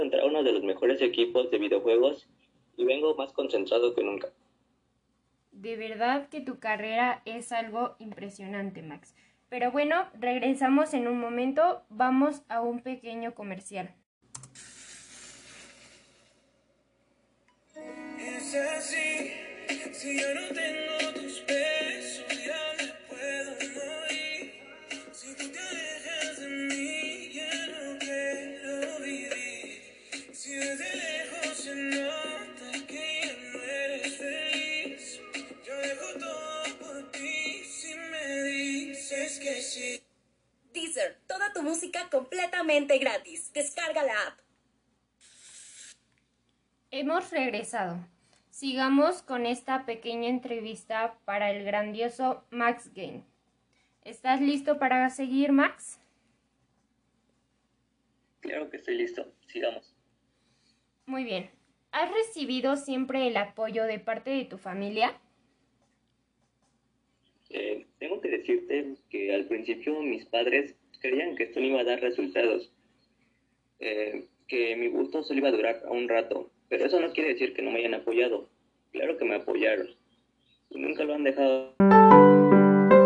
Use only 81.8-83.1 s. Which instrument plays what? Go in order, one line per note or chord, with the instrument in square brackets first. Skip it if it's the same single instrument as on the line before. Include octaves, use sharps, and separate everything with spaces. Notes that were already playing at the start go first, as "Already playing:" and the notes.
Already playing: [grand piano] G3
A4 A5
D3 B4 B5
G3
G3 C5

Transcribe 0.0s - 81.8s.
entrar a uno de los mejores equipos de videojuegos y vengo más concentrado que nunca. De verdad que tu carrera es algo impresionante, Max. Pero bueno, regresamos en un momento, vamos a un pequeño comercial. Es así, si yo no tengo tus gratis. Descarga la app. Hemos regresado. Sigamos con esta pequeña entrevista para el grandioso Max Game. ¿Estás listo para seguir, Max? Claro que estoy listo. Sigamos. Muy bien. ¿Has recibido siempre el apoyo de parte de tu familia? Eh, decirte que al principio mis padres creían que esto no iba a dar resultados, eh, que mi gusto solo iba a durar un rato, pero eso no quiere decir que no me hayan apoyado. Claro que me apoyaron nunca lo han dejado